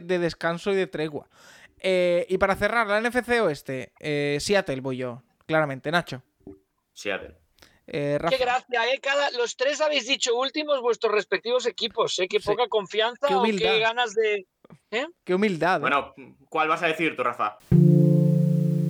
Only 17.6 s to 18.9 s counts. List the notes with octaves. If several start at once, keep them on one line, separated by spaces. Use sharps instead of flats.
D3 F3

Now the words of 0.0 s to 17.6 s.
de descanso y de tregua. Eh, y para cerrar, la NFC Oeste, eh, Seattle voy yo, claramente. Nacho, Seattle. Eh, Rafa. Qué gracia, ¿eh? Cada, los tres habéis dicho últimos vuestros respectivos equipos, ¿eh? Qué Sí. poca confianza Qué o qué ganas de... Qué humildad. ¿eh? Bueno, ¿cuál vas a decir tú, Rafa?